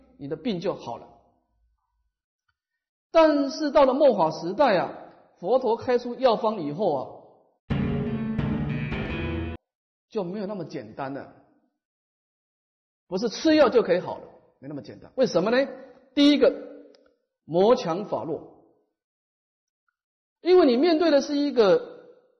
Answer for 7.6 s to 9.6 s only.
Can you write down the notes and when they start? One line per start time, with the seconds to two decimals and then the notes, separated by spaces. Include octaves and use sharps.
7.70 E1 C#3 G3 A#3
8.06 A3
8.38 B1 D3 G#3 A#3
8.69 B2
8.91 G1 D2 A2 D3
9.05 E2 G2 A#2 E3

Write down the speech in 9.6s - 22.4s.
就没有那么简单了。不是吃药就可以好了，没那么简单。为什么呢？第一个，魔强法弱，因为你面对的是一个